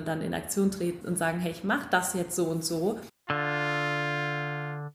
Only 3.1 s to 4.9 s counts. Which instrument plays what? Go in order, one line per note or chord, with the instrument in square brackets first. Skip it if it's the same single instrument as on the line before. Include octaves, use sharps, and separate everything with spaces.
[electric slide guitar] D3 [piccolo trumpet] F4